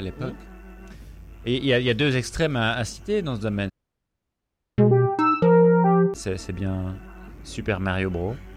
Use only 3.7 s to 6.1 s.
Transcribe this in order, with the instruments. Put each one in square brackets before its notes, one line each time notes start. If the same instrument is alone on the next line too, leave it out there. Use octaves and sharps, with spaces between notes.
[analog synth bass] B2 [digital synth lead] G#3
[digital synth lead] G4
[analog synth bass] D#4 [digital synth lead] E6
[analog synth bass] F3 [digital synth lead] A#4
[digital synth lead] G4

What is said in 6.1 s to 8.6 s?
C'est c'est bien Super Mario Bros.